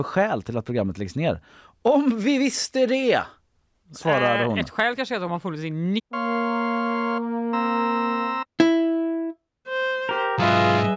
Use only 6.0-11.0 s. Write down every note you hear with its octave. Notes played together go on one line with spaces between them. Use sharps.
A#3 C#5 F5 C6
C4 A#5 E6
E4
C5
G4 A#4
G#2 F#3 F4 G#4 B4 D#5 E5